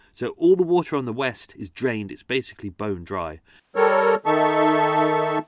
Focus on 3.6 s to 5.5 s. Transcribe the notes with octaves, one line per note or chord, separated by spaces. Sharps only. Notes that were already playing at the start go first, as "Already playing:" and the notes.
G3 A4 A#4 C#5
D#3 D#4 A4 E5 A5 C#6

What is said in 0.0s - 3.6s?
So all the water on the west is drained. It's basically bone dry,